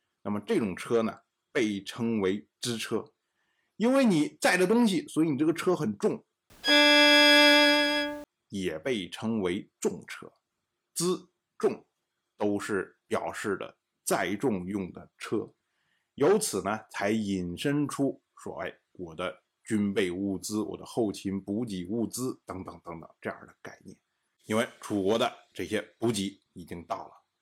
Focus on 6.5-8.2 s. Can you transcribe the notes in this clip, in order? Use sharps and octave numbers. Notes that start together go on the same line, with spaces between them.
D4 G#6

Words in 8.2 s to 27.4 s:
也被称为重车。辎重都是表示的载重用的车，由此呢，才引申出说，哎，我的军备物资、我的后勤补给物资等等等等这样的概念。因为楚国的这些补给已经到了，